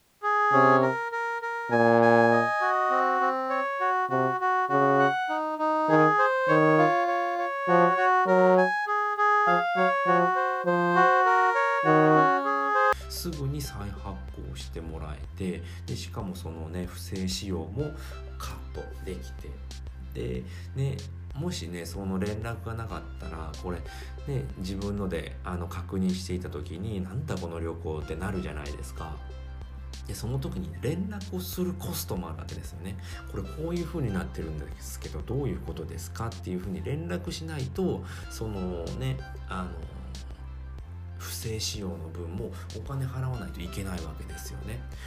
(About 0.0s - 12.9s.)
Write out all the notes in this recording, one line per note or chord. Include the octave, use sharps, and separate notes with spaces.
G#4
C3 C#4
A#4
A#4
A#4
A#2 G#5
G#5
D#5
F#4
C4
C4
C#5
F#4
C3 F#4
F#4
C#3 F#4
F#5
D#4
D#4
D#3 G#4
C5
D#3 C#5
F4
C#5
C#5
F3 F#4
F#4
F#3 A#4
G#5
G#4
G#4
F3 F5
F#3 C#5
F3 F#4
C5
F3 C5
F#4
A#4
C#5
D#3 F#4
C#4
G#4
C5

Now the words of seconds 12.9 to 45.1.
すぐに再発行してもらえてでしかもそのね不正使用もカットできてでねもしねその連絡がなかったらこれね自分のであの確認していた時に「なんだこの旅行」ってなるじゃないですか。でその時に連絡をするコストもあるわけですよね。これこういう風になってるんですけどどういうことですかっていう風に連絡しないとそのねあの不正使用の分もお金払わないといけないわけですよね。